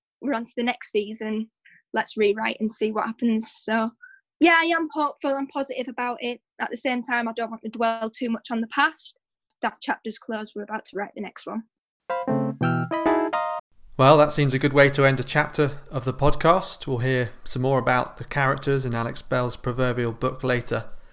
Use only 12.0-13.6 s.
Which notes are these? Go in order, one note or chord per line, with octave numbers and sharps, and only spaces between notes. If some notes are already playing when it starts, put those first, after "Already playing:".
C5 F5 B5
C#3 A3 C4
B2 E3 G5 E6 F6
E4 D#5 B5
D#4 E4 F#4 G#4 A5
D#5 F5 A#5 C6 D#6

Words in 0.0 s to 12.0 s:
We're on to the next season let's rewrite and see what happens. So yeah, I am hopeful and positive about it. At the same time, I don't want to dwell too much on the past. That chapter's closed. We're about to write the next one.